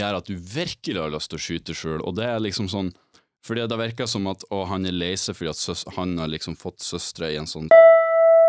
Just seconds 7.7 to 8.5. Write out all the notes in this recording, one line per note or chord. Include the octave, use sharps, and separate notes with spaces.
E5